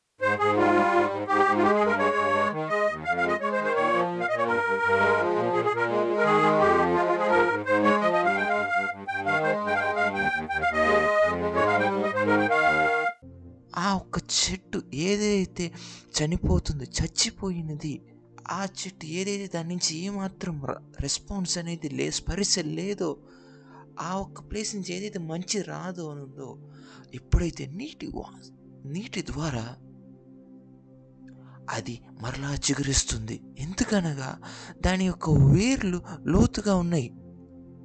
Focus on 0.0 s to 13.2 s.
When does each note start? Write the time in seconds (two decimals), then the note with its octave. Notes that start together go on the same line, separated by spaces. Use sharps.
0.21 G#2 C5
0.39 G#2 G#4
0.56 G3 F4
0.74 G3
0.92 G#2
1.10 G#2
1.28 G#2 G4
1.45 G#2
1.57 F4
1.63 G#3 G4
1.75 G#4
1.81 G2
1.87 A#4
1.98 G#3 C#5
2.16 G2
2.34 G#3
2.51 D#3
2.69 G#3 D#5
2.87 D#2
3.04 F2 F5
3.17 F5
3.22 G#3
3.28 D#5
3.40 G#3 C#5
3.52 C5
3.58 D#3
3.64 C5
3.76 A#2 C#5
3.93 F3
4.11 A#2
4.20 F5
4.29 A#2 D#5
4.38 C#5
4.47 G2 A#4
4.64 G2
4.82 G2
5.00 G#3
5.18 F3
5.35 A#2
5.53 A#2 G#4
5.65 G#4
5.71 A#2
5.77 A#4
5.89 G#3
6.07 G#3
6.18 A#4
6.23 D#3 G#4
6.41 G#3
6.59 F2 G4
6.77 F3
6.94 G#3 F4
7.07 F4
7.13 F3
7.19 G#4
7.30 G#2 A#4
7.48 G#2
7.65 G#2 C5
7.83 G#3 C#5
8.01 F3 D#5
8.13 D#5
8.19 G2
8.25 F5
8.36 G#3 G5
8.48 F5
8.54 G2
8.72 G2
8.90 G2
9.08 G2 G5
9.25 D#3 F5
9.43 G#3 C5
9.61 G2
9.67 G5
9.74 F5
9.78 G#3 G5
9.96 G2 F5
10.14 D#2 G5
10.32 D#2
10.49 D#2 G5
10.61 F5
10.67 D#2
10.73 D#5
10.85 G#3
11.02 G#3
11.20 F2
11.38 G#3
11.56 G#2 C#5
11.67 F5
11.73 G3
11.79 G5
11.91 G#2
12.03 D#5
12.09 G#2
12.14 C5
12.27 D#3 A#4
12.38 G5
12.44 D#3
12.50 F5
12.62 D#2
12.80 D#3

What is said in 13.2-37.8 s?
ఆ ఒక్క చెట్టు ఏదైతే చనిపోతుందో చచ్చిపోయినది ఆ చెట్టు ఏదైతే దాని నుంచి ఏమాత్రం రెస్పాన్స్ అనేది లే స్పరిశ లేదో ఆ ఒక్క ప్లేస్ నుంచి ఏదైతే మంచి రాదో అని ఉందో ఎప్పుడైతే నీటి వా నీటి ద్వారా అది మరలా చిగురిస్తుంది. ఎందుకనగా దాని యొక్క వేర్లు లోతుగా ఉన్నాయి.